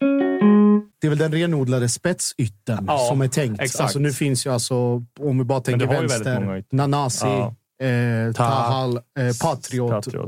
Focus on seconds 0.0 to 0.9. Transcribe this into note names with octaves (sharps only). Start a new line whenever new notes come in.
C#4
F#4
G#3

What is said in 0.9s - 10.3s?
Det är väl den renodlade spetsyttern Ja, som är tänkt. exakt. Alltså, nu finns ju alltså, om vi bara tänker vänster. Nanasi, Ja. eh, Tahal, eh, Patriot, Patriot.